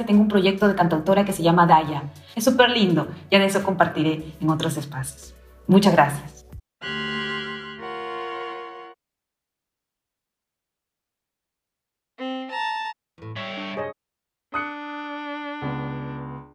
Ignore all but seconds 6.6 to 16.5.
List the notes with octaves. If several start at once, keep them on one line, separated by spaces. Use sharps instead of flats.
D2 G4 C6 F6 F#6 G#6
F4 A#4 C#5 F#5 C6
C4
A5 A#5
E2 A2
G3 C#5 E5
D4
F#2 C3 G#4 C5 C#5 D#5
D4 D#6 F#6 C#7
C#2 B3